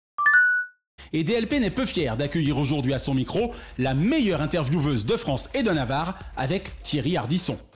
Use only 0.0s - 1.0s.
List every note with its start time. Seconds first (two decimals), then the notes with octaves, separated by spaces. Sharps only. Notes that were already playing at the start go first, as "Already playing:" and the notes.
0.18 D6
0.26 A6
0.34 F#6